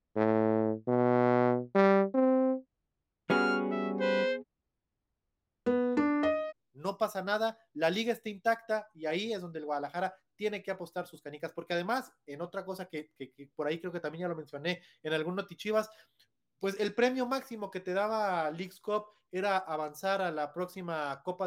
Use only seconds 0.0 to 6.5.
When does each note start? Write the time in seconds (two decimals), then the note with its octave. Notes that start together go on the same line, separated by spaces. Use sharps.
0.17 A2
0.88 B2
1.75 G3
2.15 C4
3.30 G3 B3 C#4 F#4 G#4 F6
3.71 E5
4.01 B4 C5
5.66 B3
5.97 D4
6.23 D#5